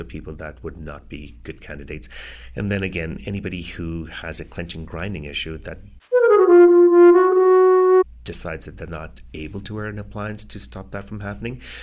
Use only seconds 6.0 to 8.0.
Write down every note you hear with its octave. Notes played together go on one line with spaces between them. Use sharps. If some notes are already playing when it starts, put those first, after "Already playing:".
B4
A#4
G#4
F#4
F4
F4
F4
F#4
G#4
F#4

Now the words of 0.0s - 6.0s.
are people that would not be good candidates. And then again, anybody who has a clenching grinding issue that